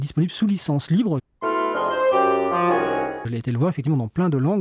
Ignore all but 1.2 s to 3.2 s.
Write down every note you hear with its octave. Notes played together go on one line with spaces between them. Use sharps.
B2 A3 E4 B4 C6 F6
F2 C3 D4 G#4 D#5 C6
C5
F#2 G4
F3
C2 D#3 C#4 F#4 G#4 G#5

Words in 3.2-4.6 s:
Je l'ai été le voir effectivement dans plein de langues,